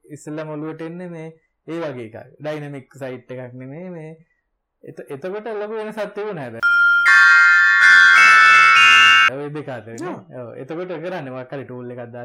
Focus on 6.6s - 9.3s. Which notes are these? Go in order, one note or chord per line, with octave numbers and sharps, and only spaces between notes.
F6
C#6 G6 A6 A#6 C7
F#6 G6 A6 C7
E6 C#7 E7
C7
D#7 F7